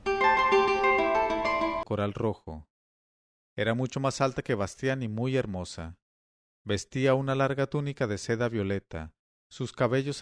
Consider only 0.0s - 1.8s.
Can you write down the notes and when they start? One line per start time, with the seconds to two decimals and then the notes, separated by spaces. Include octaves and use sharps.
0.06 G4 D6
0.21 C5 A5
0.37 C5 C6
0.52 G4 D6
0.68 G4
0.83 C5
0.98 E4
1.15 A4
1.30 E4
1.45 D5 C6
1.61 E4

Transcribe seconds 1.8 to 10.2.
coral rojo. Era mucho más alta que Bastián y muy hermosa. Vestía una larga túnica de seda violeta, sus cabellos